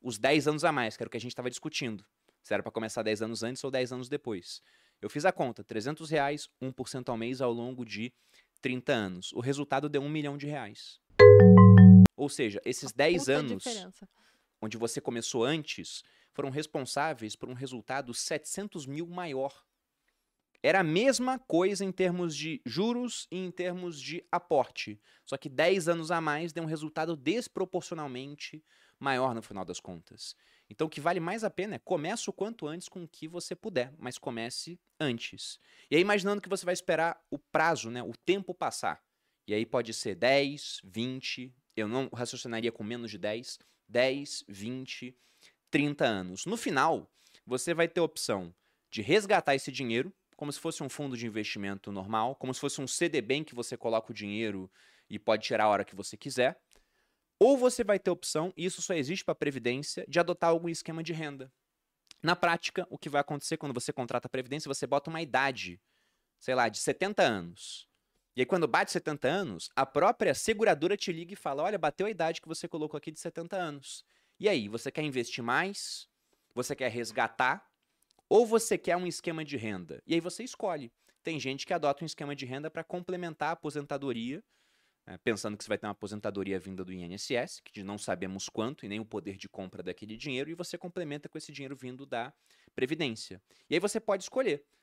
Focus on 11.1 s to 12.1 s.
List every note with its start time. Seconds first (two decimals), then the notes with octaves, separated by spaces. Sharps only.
11.19 G#2 G#4 B4
11.40 F#3
11.58 G#2
11.77 F#3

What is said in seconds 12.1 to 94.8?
Ou seja, esses 10 anos diferença. onde você começou antes foram responsáveis por um resultado 700 mil maior era a mesma coisa em termos de juros e em termos de aporte. Só que 10 anos a mais deu um resultado desproporcionalmente maior no final das contas. Então o que vale mais a pena é comece o quanto antes com o que você puder, mas comece antes. E aí imaginando que você vai esperar o prazo, né, o tempo passar. E aí pode ser 10, 20, eu não raciocinaria com menos de 10, 10, 20, 30 anos. No final, você vai ter a opção de resgatar esse dinheiro como se fosse um fundo de investimento normal, como se fosse um CDB em que você coloca o dinheiro e pode tirar a hora que você quiser. Ou você vai ter a opção, e isso só existe para a Previdência, de adotar algum esquema de renda. Na prática, o que vai acontecer quando você contrata a Previdência, você bota uma idade, sei lá, de 70 anos. E aí, quando bate 70 anos, a própria seguradora te liga e fala: olha, bateu a idade que você colocou aqui de 70 anos. E aí, você quer investir mais? Você quer resgatar? Ou você quer um esquema de renda? E aí você escolhe. Tem gente que adota um esquema de renda para complementar a aposentadoria, né, pensando que você vai ter uma aposentadoria vinda do INSS, que não sabemos quanto e nem o poder de compra daquele dinheiro, e você complementa com esse dinheiro vindo da Previdência. E aí você pode escolher.